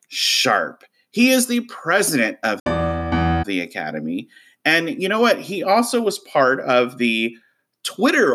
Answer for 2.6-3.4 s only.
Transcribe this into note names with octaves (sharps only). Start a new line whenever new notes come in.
E2 D5
E2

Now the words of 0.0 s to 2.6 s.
Sharp. He is the president of